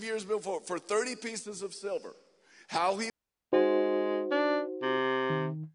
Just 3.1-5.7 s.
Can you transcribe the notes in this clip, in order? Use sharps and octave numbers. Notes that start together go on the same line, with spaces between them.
G#3 D#4 F#4 C5
D4
C3
D#3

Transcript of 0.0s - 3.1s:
years before, for 30 pieces of silver. how he